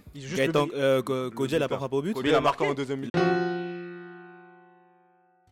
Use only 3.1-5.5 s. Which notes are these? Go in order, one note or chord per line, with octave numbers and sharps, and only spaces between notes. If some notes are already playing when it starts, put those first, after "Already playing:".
F3 F#4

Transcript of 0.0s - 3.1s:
Gaëtan euh, Kodja, il a pas frappé au but Il a marqué en deuxième mi-temps.